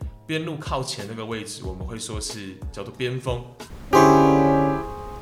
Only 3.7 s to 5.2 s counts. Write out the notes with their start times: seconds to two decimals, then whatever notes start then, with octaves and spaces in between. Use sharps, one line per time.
3.93 D3 C#4 E4 G4 G#4 C5 C#6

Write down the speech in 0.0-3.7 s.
边路靠前那个位置，我们会说是叫做边锋，